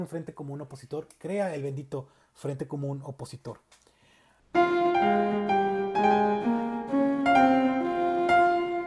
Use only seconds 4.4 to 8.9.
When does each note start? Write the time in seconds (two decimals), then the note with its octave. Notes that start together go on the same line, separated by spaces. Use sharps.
4.55 F4 F5
4.94 G5
5.01 G#3 F5
5.48 G3 G5
5.95 G#3 G#5
6.04 G5
6.11 G#5
6.42 A#3
6.89 C#4
7.26 F5
7.35 C4 G5
7.82 F4
8.29 F5